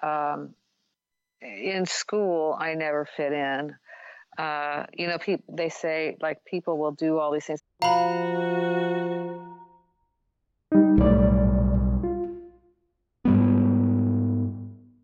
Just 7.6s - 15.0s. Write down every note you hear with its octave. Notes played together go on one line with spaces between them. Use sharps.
F3 F#4 F5 A#5 B5
G3 D#4
B1 A2 G3 D5
F4
G#2 G3 B3